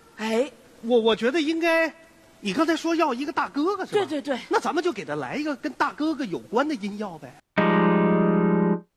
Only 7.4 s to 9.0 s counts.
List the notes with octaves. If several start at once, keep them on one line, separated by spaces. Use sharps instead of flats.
F3 G3 G#3 D#4